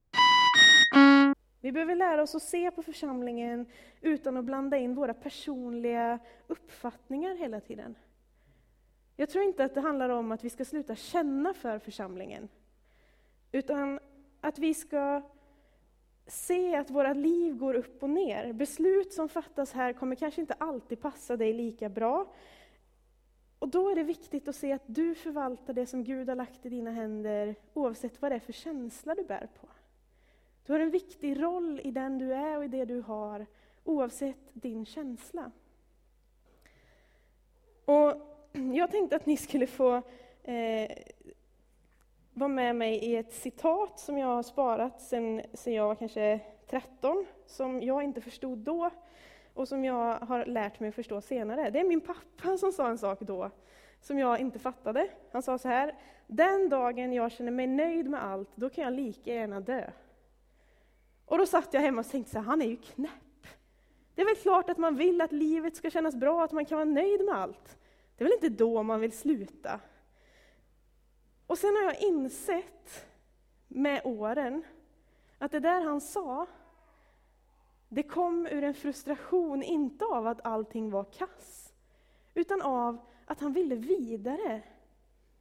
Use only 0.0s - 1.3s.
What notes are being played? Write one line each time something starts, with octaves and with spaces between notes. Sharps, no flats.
B5
A#6
C#4